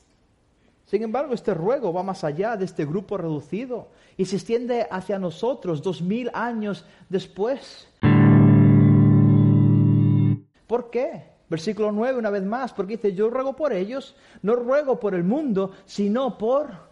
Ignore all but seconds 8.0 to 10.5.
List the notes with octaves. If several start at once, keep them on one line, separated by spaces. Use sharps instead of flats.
A2 D3 G3